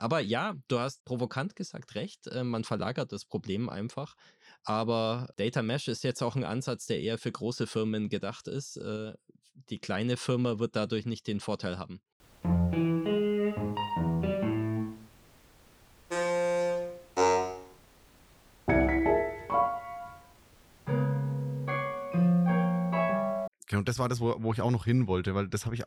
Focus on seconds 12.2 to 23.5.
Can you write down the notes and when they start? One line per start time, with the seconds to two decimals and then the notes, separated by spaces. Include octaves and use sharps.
12.45 F2
12.73 E3
13.06 G#3
13.57 G#2
13.77 A#5
13.96 E2
14.23 G3
14.43 A2
16.11 F3
17.17 F#2
18.68 C2 G4 D5 F#5 G#6 C#7
18.86 E4 B6
19.06 F4 G#4 A#4 E5 A5
19.50 F5 B5 C#6
20.87 C#3 G#3 A#3 B3
21.68 C#5 F#5 D6 F#6 C7
22.12 F3 D#7
22.46 A#3 C#5 G5
22.92 C#5 E5 G#5 B5
23.09 G3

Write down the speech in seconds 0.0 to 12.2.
Aber ja, du hast provokant gesagt recht, äh, man verlagert das Problem einfach. Aber Data Mesh ist jetzt auch ein Ansatz, der eher für große Firmen gedacht ist. Äh, die kleine Firma wird dadurch nicht den Vorteil haben.